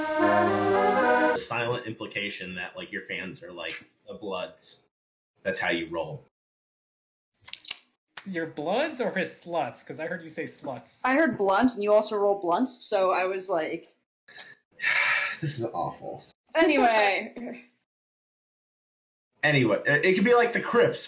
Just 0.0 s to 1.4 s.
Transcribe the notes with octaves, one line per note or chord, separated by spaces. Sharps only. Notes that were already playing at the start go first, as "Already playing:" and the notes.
Already playing: D#4
G#2 F4
G3 G4
B3 G#4
C5
D#4 B4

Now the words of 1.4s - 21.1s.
silent implication that like your fans are like the Bloods. That's how you roll. Your Bloods or his sluts? Because I heard you say sluts. I heard blunt, and you also roll blunts, so I was like, This is awful. anyway. Anyway, it it could be like the Crips,